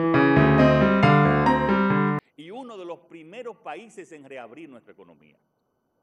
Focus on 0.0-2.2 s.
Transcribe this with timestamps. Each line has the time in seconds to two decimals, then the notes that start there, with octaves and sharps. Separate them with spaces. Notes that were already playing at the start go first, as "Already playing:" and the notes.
Already playing: E3
0.14 C#3
0.36 D2
0.58 C4 D#5
0.81 G3
1.03 D3 F5
1.25 D2
1.46 C4 A#5
1.69 G3
1.90 D3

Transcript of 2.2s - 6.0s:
y uno de los primeros países en reabrir nuestra economía.